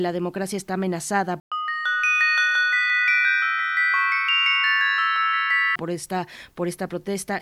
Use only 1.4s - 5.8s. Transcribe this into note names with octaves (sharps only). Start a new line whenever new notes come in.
D#6
A#6
F#6
D#7
A#6
F#6
F#6
B6
B6
D7
G6
E6
B6
B6
C#6
C#7
F7
C#7
A6
G#6
E6
E6
B6
B6